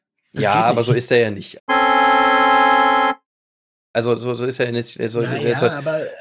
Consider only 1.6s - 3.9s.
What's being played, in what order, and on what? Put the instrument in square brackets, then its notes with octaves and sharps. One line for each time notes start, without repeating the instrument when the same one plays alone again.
[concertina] C4 C#4 A4 G#5 C6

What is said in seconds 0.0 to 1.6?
ja, aber so ist er ja nicht.